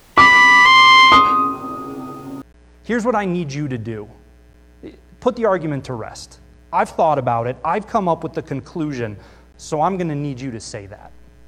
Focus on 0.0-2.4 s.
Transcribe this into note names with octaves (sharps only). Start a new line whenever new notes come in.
B5 D6
C6
D#6